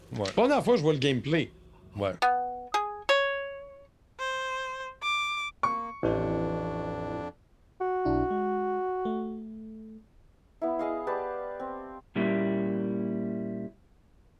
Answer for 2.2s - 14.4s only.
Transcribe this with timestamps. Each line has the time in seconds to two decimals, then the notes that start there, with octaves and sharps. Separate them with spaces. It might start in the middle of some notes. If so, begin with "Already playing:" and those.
2.22 B3
2.74 G#4
3.09 C#5
4.19 C5
5.03 D6
5.63 A#3 C#6
6.03 A1 F2 E3 C4 D4 E4
7.81 F#4
8.05 B1 D4 E4
8.31 G#3
9.05 A3
10.62 B3 E4
10.79 G#4 D#5 F5
11.07 G4 B4 D5 A5
11.60 C4
12.15 A#2 G3 A#3 C#4 E4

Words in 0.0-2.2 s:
C'est la première fois je vois le gameplay. Ouais.